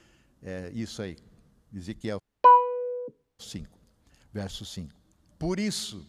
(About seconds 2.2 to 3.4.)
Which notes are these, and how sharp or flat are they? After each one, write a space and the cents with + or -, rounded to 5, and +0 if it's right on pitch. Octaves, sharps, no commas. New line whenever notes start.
B4 -5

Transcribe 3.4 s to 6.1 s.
5, verso 5. Por isso,